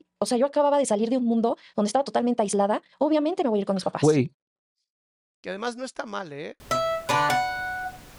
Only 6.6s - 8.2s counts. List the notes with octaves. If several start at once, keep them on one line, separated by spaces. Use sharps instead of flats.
E5
D3 D4 B4
F#5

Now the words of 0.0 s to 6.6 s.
O sea, yo acababa de salir de un mundo donde estaba totalmente aislada. Obviamente me voy a ir con mis papás. Güey. Que además no está mal, ¿eh?